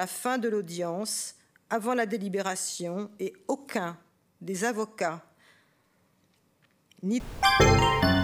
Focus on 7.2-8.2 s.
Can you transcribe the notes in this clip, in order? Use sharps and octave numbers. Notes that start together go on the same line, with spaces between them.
G5 C6 D6 G6 G#6
G1 C2 C4 A4 C7 D#7
A#5 C6
F#2 F#6 A6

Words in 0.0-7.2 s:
la fin de l'audience, avant la délibération, et aucun des avocats ni